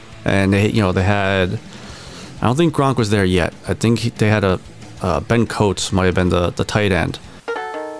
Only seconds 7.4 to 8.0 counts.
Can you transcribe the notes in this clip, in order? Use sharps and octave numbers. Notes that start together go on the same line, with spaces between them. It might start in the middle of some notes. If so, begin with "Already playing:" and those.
A#4
F#3 A4
D#3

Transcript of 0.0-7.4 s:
and they you know they had, I don't think Gronk was there yet. I think he, they had a uh, Ben Coates might have been the the tight end.